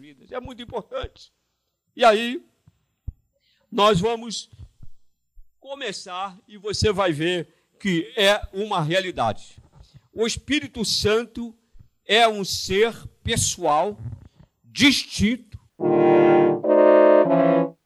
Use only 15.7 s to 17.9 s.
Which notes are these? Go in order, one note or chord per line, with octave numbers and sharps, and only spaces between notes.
A#2 D3 D#3 G3 F4
A3 D#4 F#4 C5 D5
E3 F3 C#4